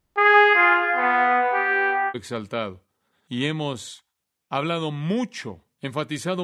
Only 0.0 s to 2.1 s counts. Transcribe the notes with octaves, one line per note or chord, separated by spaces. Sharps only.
G#4
F4
B3
G4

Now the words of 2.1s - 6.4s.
exaltado. Y hemos hablado mucho, enfatizado